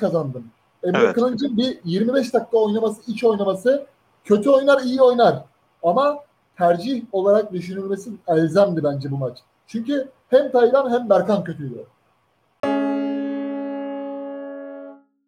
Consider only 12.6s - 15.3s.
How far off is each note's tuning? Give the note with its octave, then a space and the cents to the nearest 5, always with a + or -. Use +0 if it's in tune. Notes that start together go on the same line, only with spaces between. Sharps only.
A3 -40 C#4 +10 G#4 +0